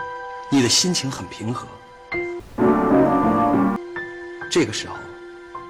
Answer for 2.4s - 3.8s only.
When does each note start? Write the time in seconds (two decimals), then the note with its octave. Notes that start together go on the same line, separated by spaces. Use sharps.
2.58 C2 A#2 F#3 A3 D4
2.90 C#2 C#3 F#3 A#3 D#4
3.06 D4
3.22 A2 F3 A#3
3.53 A#2 G3 C#4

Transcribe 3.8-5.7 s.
这个时候，